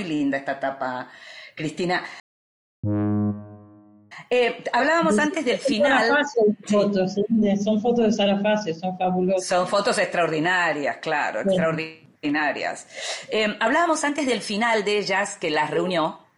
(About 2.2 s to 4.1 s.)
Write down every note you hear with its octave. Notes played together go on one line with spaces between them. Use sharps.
G#2